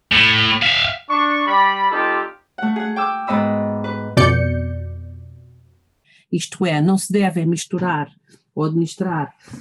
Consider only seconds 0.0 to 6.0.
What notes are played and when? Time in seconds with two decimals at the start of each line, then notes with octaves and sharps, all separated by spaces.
0.12 A2
0.63 E5 F5
1.10 D4 C#6
1.47 G3 D5 B5
1.91 G3 C4 D#4 F4 G4 A4
2.58 A3 F#5
2.76 G#4 F#5
2.96 G5 D6 E6
3.27 G#2 B3 D#5 B5 E6
3.84 B4
4.17 F2 B2 D5 G6 C#7